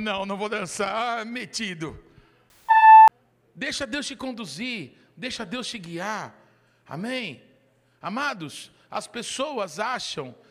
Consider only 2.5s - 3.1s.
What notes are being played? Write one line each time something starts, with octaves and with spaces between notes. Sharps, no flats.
A5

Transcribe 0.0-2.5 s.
Não, não vou dançar. Ah, metido.